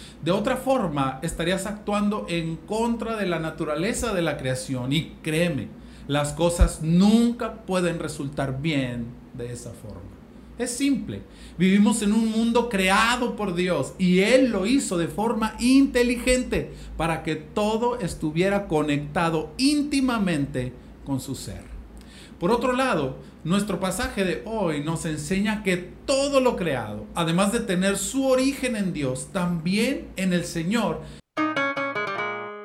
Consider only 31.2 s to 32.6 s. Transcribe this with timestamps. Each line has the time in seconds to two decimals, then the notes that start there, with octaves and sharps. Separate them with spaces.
31.37 A#2 D#4
31.56 C#4
31.76 A#2 C#4
31.95 G#3
32.07 G3
32.15 A#2 G#3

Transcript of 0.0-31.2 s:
De otra forma, estarías actuando en contra de la naturaleza de la creación. Y créeme, las cosas nunca pueden resultar bien de esa forma. Es simple. Vivimos en un mundo creado por Dios y Él lo hizo de forma inteligente para que todo estuviera conectado íntimamente con su ser. Por otro lado, nuestro pasaje de hoy nos enseña que todo lo creado, además de tener su origen en Dios, también en el Señor,